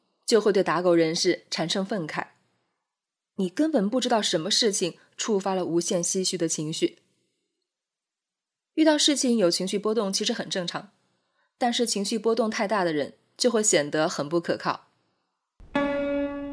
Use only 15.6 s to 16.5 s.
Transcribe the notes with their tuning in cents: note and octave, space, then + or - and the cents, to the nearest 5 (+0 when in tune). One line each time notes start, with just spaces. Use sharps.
C#4 +40